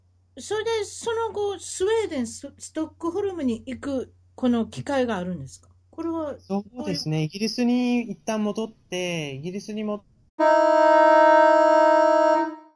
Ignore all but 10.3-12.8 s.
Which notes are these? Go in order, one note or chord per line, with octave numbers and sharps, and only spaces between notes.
D#4 E4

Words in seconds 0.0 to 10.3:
それで、その後、スウェーデン、スストックホルムに行く、この機会があるんですか？これは、そうですね。イギリスに一旦戻って、イギリスに戻